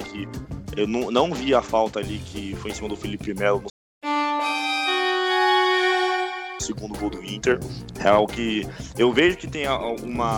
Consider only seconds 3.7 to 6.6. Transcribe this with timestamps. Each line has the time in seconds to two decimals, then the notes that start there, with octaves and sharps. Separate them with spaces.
4.04 D4
4.41 G5 D#6
4.88 F#4
5.23 F#5 G#5
5.72 G5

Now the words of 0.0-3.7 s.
Que eu não, não vi a falta ali que foi em cima do Felipe Melo no